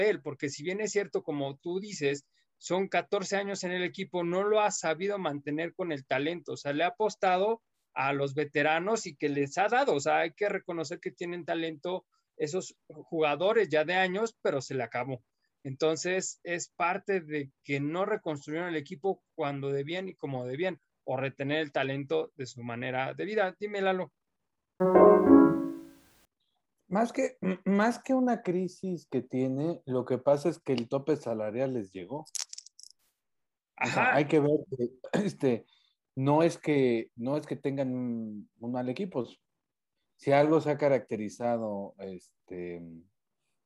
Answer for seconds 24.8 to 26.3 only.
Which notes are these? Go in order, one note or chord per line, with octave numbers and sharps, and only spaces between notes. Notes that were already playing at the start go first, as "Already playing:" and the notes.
Already playing: F#3
G#3 D#4 F#4 C5
G#3 C#4 E4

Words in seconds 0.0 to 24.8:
de él, porque si bien es cierto, como tú dices, son 14 años en el equipo, no lo ha sabido mantener con el talento, o sea, le ha apostado a los veteranos y que les ha dado, o sea, hay que reconocer que tienen talento esos jugadores ya de años, pero se le acabó. Entonces, es parte de que no reconstruyeron el equipo cuando debían y como debían, o retener el talento de su manera de vida. Dime, Lalo.